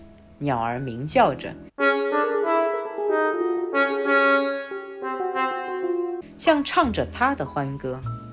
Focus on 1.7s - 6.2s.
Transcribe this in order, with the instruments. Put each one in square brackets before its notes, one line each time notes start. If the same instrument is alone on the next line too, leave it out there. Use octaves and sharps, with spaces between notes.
[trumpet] C#4 [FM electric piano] G#4
[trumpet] D4 [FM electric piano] A4
[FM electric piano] A#4
G#4
[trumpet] E4 [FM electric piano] G#4
[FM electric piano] A#4
A4
G#4
[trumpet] D#4 [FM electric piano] G4
[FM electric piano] A4
F4
F#4
F#4
[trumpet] C#4 [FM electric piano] A4
[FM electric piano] G#4
[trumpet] C#4 [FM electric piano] G4
[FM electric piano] G4
[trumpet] C4 [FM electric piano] G4
[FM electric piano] F#4
[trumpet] C4 [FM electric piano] F#4
[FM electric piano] F#4
F#4
F4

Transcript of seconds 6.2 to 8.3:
像唱着他的欢歌。